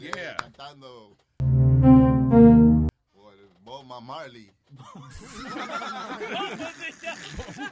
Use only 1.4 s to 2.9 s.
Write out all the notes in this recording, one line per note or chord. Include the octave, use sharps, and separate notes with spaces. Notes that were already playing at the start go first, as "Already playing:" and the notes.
Already playing: D2 C3
C4
D#2 A#3